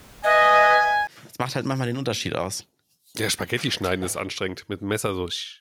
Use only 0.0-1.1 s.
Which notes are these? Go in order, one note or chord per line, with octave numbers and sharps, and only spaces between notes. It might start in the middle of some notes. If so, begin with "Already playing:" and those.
B4 D#5 E5 G#5 F#6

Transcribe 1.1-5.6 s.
es macht halt manchmal den Unterschied aus. Ja, Spaghetti schneiden ist anstrengend. Mit dem Messer so.